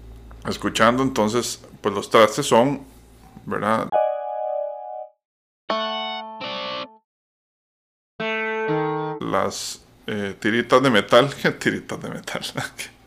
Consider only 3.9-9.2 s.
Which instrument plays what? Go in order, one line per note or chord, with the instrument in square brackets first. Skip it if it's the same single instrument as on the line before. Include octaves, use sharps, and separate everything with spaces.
[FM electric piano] D5 D#5 F#5 G#5
[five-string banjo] A3 [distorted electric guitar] F#5
[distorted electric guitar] C4 D5
[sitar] A3
D#3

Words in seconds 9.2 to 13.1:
Las tiritas de metal. tiritas de metal?